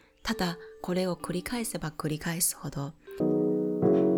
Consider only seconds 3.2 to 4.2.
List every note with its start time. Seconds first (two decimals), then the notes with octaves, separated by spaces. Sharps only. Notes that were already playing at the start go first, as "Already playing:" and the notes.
Already playing: D#3 F#3 B3 D#4 G#4
3.82 C#3 F#3 A#3 E4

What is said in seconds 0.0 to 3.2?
ただこれを繰り返せば繰り返すほど、